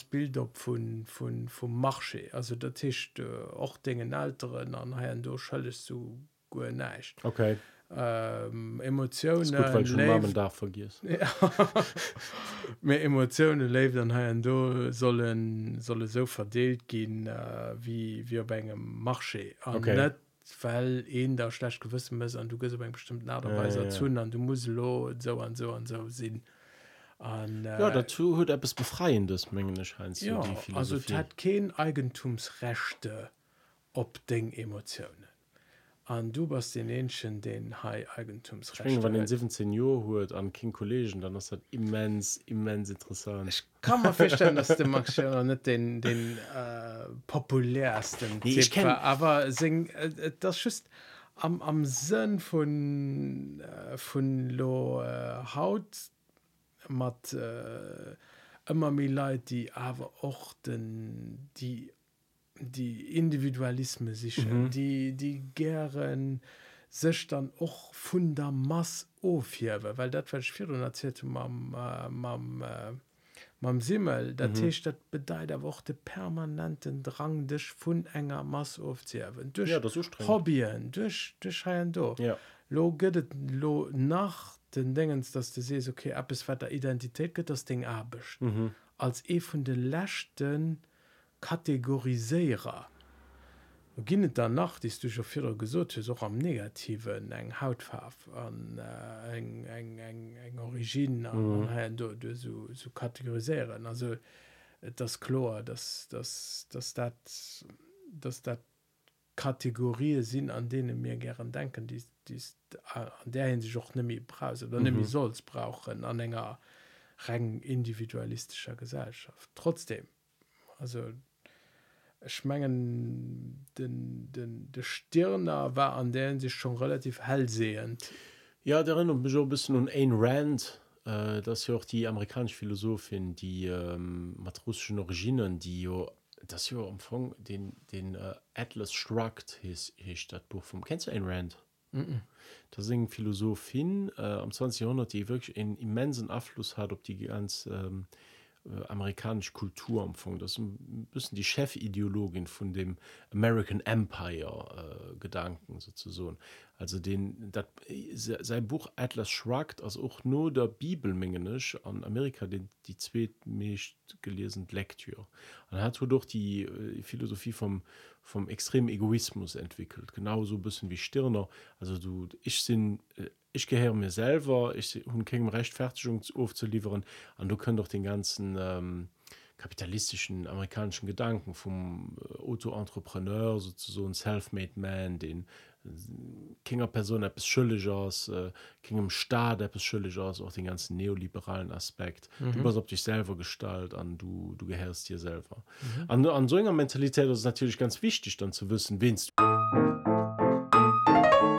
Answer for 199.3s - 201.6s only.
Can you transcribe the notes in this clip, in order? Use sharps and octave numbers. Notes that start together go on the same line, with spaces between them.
A2 A3 D#6
F2 C3 D#3 A#3
A2 F3 A3
C3 F3 A3
A#2 A3 D#6
C3 D#3 A3 A5
F5
D#5
C#5
D#3 A3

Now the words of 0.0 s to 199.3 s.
Bild op von, von, vom Marche also der Tisch och äh, dingen alteren an haern durchschëlles so go neicht. Okay. Ähm, Emotionen da vergis Me Emotionen le an haern do sollen solle so verdeelt gin äh, wie wir bei engem Marche okay. net weil een der schlecht gewissen muss an du gehst auf eng bestimmt naderweise Ja, ja, ja, ja. an du musst lo so an so an so sinn an äh, ja dazu hört etwas befreiendes Mengen scheint ja, die also hat kein Eigentumsrechte op den Emotionen an du bist den Enschen den hai Eigentumsrechte wenn den hat. 17 Jahre hört an King Kollegen dann ist das immens immens interessant Ich kann mir feststellen, dass der Max Scherer nicht den, den äh, populärsten Nee, ich Tipp kenn- war, aber sing, äh, das ist am, am Sinn von, äh, von lo äh, Haut mit äh, immer mehr Leute, die aber auch den, die, die Individualisme sich, mhm. die, die gern sich dann auch von der Masse aufheben, weil das, was ich vorhin erzählt habe, mam, äh, äh, mam Simmel, dat mhm. dat bedeit aber auch den permanenten Drang, dich von enger Masse aufzuheben. Durch Ja, das ist streng. Hobbyen, durch, durch Heien do. Ja. Lo gëtt lo nach den Dingens, dass du siehst, okay, ab es der Identität geht das Ding abisch. Mhm. Als e von den letzten Kategoriserer. Ginnet danach die du schon viel gesot auch am negativen eng Hautfarb an äh, eng eng eng eng Origin an, mhm. du, du so, so kategorisieren also das Chlor das das das dat das dat Kategorie sinn an denen mir gern denken die die an der hin sich auch nimi brause oder nimi solls brauchen an enger reng individualistischer Gesellschaft trotzdem also schmengen den den de Stirner war an deren sich schon relativ hellsehend Ja, der erinnert mich auch ein bisschen an Ayn Rand. Äh, das ist ja auch die amerikanische Philosophin, die ähm, mit russischen Originen, die ja, das ja am Anfang den, den äh, Atlas Shrugged hieß, hieß das Buch vom. Kennst du Ayn Rand? Das ist eine Philosophin äh, am 20. Jahrhundert, die wirklich einen immensen Einfluss hat auf die ganze ähm, äh, amerikanische Kultur am Anfang. Das ist ein bisschen die Chefideologin von dem American Empire äh, sozusagen. Also den, dat, se- sein Buch Atlas Shrugged, also auch nur der Bibelmengenisch an Amerika den, die zweitmeist gelesen Lektüre. Und er hat durch die äh, Philosophie vom, vom extremen Egoismus entwickelt. Genauso ein bisschen wie Stirner. Also du, ich sind, äh, ich gehöre mir selber, ich habe keine Rechtfertigung aufzuliefern, und du könnt doch den ganzen ähm, kapitalistischen amerikanischen Gedanken vom äh, Auto-Entrepreneur, sozusagen Self-Made Man, den keiner Person etwas schuldig aus, äh, keinem Staat etwas schuldig aus, auch den ganzen neoliberalen Aspekt. Mhm. Du bist auf dich selber gestaltet an, du, du gehörst dir selber. Mhm. An, an so einer Mentalität ist natürlich ganz wichtig, dann zu wissen, wenst